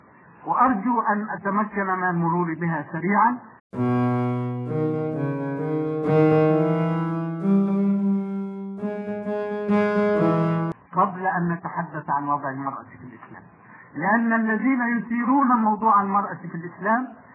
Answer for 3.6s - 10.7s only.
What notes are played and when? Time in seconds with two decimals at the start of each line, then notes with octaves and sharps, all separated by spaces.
3.75 B2
4.67 D#3
5.13 C#3
5.58 D#3
6.04 D#3
6.49 E3
7.42 G3
7.87 G3
8.79 G#3
9.25 G#3
9.70 G#3
10.16 E3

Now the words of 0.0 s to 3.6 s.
وأرجو أن أتمكن من المرور بها سريعا